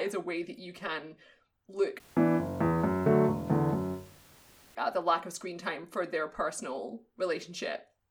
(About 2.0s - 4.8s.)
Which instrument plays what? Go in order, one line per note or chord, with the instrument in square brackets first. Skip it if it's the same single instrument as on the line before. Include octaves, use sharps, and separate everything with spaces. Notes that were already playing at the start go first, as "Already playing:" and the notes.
[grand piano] E3 B3 D4
F#1
E2 E3
F#2
D3 F#3 A3
E1
E2 D3
F#2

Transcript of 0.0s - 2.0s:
is a way that you can look